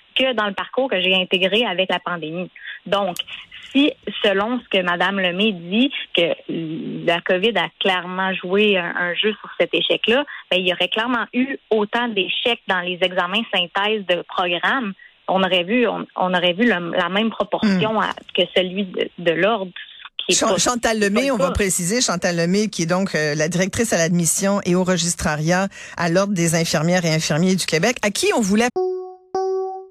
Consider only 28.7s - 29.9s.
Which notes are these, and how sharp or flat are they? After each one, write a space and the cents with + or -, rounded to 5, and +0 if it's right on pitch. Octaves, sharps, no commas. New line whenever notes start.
F#4 +0
F#4 +45